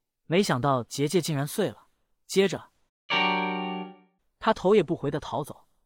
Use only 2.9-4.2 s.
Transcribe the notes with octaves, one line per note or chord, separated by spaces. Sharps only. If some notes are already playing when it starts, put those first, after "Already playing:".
F#3 D4 G4 A#4 C#5 D5